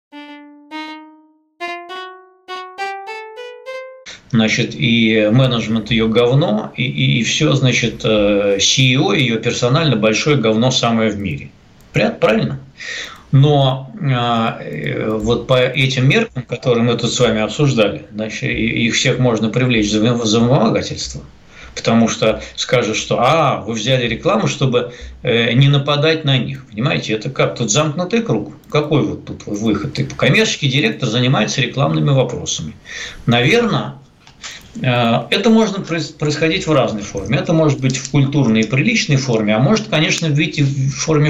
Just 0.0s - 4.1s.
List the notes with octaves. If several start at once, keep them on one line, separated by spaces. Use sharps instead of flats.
D4
D#4
F4
F#4
F#4
G4
A4
B4
C5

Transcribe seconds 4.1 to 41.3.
значит, и менеджмент ее говно, и, и все, значит, э, CEO ее персонально большое говно самое в мире. Правильно? Но вот по этим меркам, которые мы тут с вами обсуждали, значит, их всех можно привлечь за вымогательство потому что скажут, что а, вы взяли рекламу, чтобы э, не нападать на них. Понимаете, это как тут замкнутый круг. Какой вот тут выход? И коммерческий директор занимается рекламными вопросами. Наверное, э, это может происходить в разной форме. Это может быть в культурной и приличной форме, а может, конечно, быть и в форме